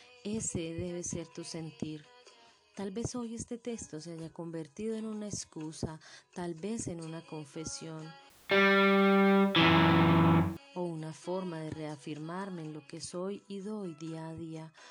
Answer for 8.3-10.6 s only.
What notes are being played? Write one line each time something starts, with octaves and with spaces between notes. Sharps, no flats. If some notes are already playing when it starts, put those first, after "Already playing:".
G3
F#2 E3